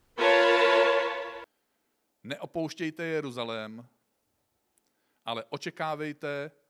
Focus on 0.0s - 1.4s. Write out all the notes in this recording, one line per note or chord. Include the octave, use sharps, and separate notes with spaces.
F4 A#4 B4 C#5 A5 B5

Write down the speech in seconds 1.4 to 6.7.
neopouštějte Jeruzalém, ale očekávejte